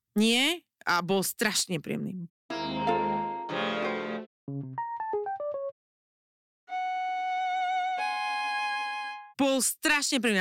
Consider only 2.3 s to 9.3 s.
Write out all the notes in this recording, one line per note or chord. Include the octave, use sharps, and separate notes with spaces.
D#2 G#3 A#3 C4 E4
F4 A4 F5
G2 C#3 F3 A3
F#4 C5
C#3
C3
A#5
A5
G#4
G5
D5
C#5
F#5
G#5 C6